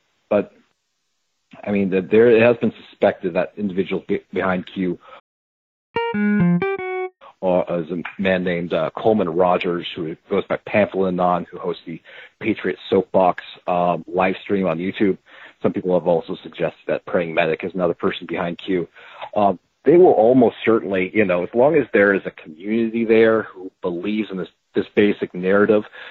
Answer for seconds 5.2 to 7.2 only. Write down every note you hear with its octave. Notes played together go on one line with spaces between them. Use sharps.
A#4
G#3
F3
G4
F#4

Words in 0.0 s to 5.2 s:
but I mean, the, there it has been suspected that individuals be, behind Q